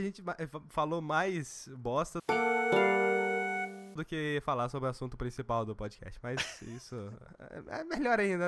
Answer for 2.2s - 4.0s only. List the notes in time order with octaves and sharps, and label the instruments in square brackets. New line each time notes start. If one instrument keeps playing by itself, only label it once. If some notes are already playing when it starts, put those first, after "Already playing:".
[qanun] A#3 D6 [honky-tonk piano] A4 [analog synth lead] A#4 [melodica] F#5
[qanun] G3 F5